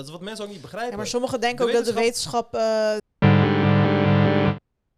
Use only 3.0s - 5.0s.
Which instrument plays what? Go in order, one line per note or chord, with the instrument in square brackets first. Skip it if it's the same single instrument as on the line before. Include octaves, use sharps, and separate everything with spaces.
[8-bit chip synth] G#2 D3 G3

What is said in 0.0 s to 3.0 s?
is wat mensen ook niet begrijpen. Ja, maar sommigen denken De ook dat de wetenschap eh,